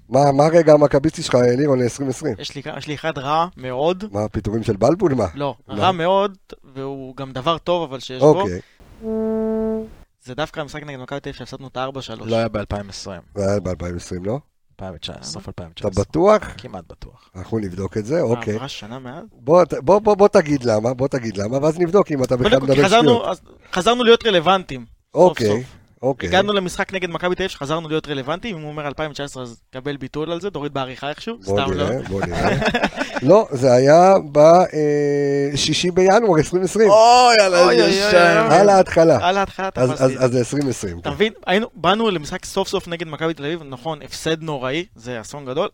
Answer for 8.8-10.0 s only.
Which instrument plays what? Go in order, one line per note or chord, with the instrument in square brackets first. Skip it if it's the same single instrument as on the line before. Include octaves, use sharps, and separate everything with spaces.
[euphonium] A3